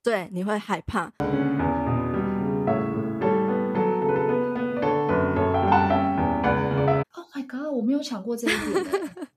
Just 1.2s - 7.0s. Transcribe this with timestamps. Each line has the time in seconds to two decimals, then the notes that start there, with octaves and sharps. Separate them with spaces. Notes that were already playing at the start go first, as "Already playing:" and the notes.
Already playing: C#2 D3 D5 F#5
1.33 C#4
1.59 E2
1.86 B2
2.14 G3
2.40 C#3
2.67 A2 C#5 E5
2.94 A2
3.21 G3 A4 C#5
3.48 B3
3.75 F#3 A4
4.01 C#3 A4
4.09 B4
4.16 A4
4.29 B3 B4
4.55 B3
4.77 D5
4.82 D3 A4 C#5
5.09 F#2 B4
5.36 F#2 A4 C#5
5.54 E5 G5
5.62 G3
5.67 G5
5.72 F#5 A5
5.90 C#4 E5 G5
6.17 E2
6.44 C#2 D5 F#5
6.71 C#3
6.77 D5
6.88 E5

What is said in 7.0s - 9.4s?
Oh my god，我没有想过这一点。